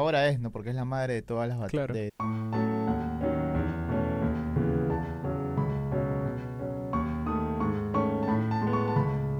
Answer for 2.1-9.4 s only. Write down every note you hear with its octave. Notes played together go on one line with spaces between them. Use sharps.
A2 C#6
F#3 A3 C#4 A5
D#2 F#5
D#3 F#3 C#4
E2
B2 A3 C#4
D#2
C#3 E3 B3
E2 A5
C#3 F#3 C#4
C#2 B5
B2 F#3 C#4
B2
F#3 C#4
D#2 C#6
D#3 A3 D#6
G#2 C#6
D#3 A3 C#4 C#6
A5
A2 B5
A5
G#3
B3
C#6
A5
C#2 B5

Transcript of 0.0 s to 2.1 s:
ahora es, ¿no? Porque es la madre de todas las Claro. de,